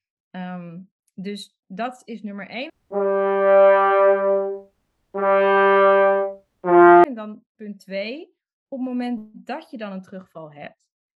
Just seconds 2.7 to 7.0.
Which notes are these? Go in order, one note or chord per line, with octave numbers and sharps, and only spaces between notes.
G3
G3
F3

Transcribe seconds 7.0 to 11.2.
En dan punt twee, op het moment dat je dan een terugval hebt,